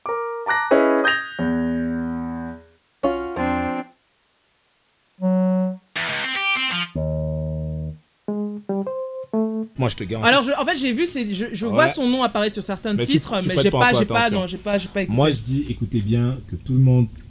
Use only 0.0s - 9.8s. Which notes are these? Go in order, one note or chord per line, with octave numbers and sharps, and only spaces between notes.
A#4 D6
A5 A#5 D6 F#6 A#6
C#4 E4 G#4 B4 D#5
D#6 G6 G#6 A#6 F7
E2
B1 C#4 F4 F#4
E2 F3 C4 D4
F#3
E2
C#2
C4
G4
C4
F3
D#2
G#3
G3
C5
A3